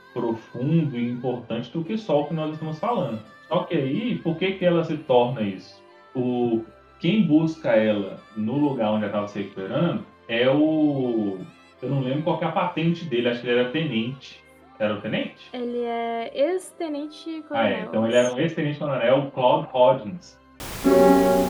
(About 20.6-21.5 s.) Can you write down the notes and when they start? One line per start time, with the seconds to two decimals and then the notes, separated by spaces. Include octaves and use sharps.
20.84 F#2 B3 C#4 G4 C#5
21.08 F#2